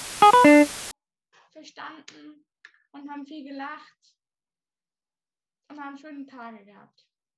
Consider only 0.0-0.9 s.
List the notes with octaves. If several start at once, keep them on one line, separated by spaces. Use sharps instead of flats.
G#4
B4
D4